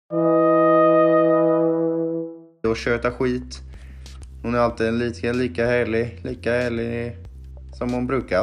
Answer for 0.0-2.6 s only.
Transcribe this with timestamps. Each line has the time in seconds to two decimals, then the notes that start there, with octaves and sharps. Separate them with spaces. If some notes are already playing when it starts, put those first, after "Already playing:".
0.13 E3 D#5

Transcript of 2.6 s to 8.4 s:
och köta skit. Hon är alltid lika, lika härlig, lika härlig som hon brukar